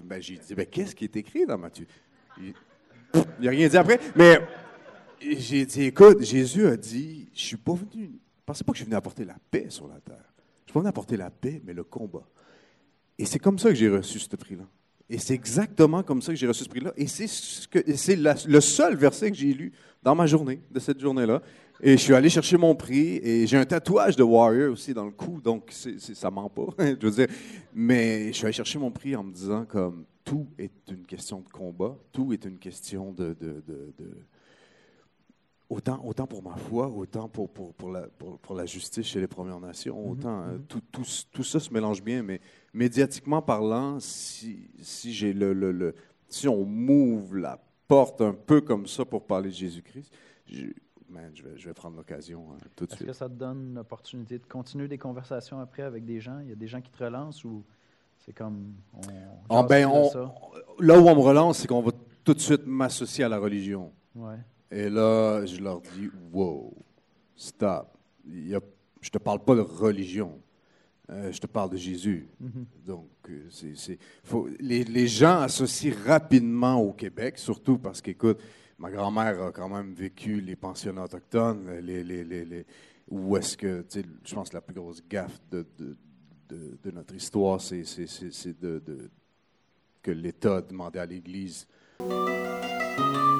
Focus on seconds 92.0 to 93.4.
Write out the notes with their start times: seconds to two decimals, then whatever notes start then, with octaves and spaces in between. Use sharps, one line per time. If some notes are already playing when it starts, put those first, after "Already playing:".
Already playing: F#3 B3
92.10 D5
92.27 B3 E5
92.44 F5
92.62 B3 F5
92.80 E5
92.98 C#3 D#5
93.14 D5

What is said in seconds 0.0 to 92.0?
Ben, j'ai dit, ben, qu'est-ce qui est écrit dans Matthieu? Il n'a rien dit après, mais J'ai dit, écoute, Jésus a dit, je suis pas venu, pensez pas que je suis venu apporter la paix sur la terre. Je suis pas venu apporter la paix, mais le combat. Et c'est comme ça que j'ai reçu ce prix-là. Et c'est exactement comme ça que j'ai reçu ce prix-là. Et c'est ce le seul verset que j'ai lu dans ma journée, de cette journée-là. Et je suis allé chercher mon prix. Et j'ai un tatouage de Warrior aussi dans le cou, donc c'est, c'est- ça ment pas. je veux dire. Mais je suis allé chercher mon prix en me disant comme tout est une question de combat, tout est une question de- de- de- de Autant, autant pour ma foi, autant pour, pour, pour, la, pour, pour la justice chez les Premières Nations, autant euh, tout, tout, tout ça se mélange bien, mais médiatiquement parlant, si, si, j'ai le, le, le- si on m'ouvre la porte un peu comme ça pour parler de Jésus-Christ, je, man, je, vais, je vais prendre l'occasion hein, tout de Est-ce suite. que ça te donne l'opportunité de continuer des conversations après avec des gens? Il y a des gens qui te relancent ou c'est comme. On, Ah, ben, on- ça? là où on me relance, c'est qu'on va tout de suite m'associer à la religion. Ouais. Et là, je leur dis, wow, stop. Il y a- je te parle pas de religion. Euh, je te parle de Jésus. Donc, euh, c'est, les, les gens associent rapidement au Québec, surtout parce qu'écoute, ma grand-mère a quand même vécu les pensionnats autochtones, les, les, les, les- où est-ce que, tu sais, je pense que la plus grosse gaffe de, notre histoire, c'est, que l'État demandait à l'Église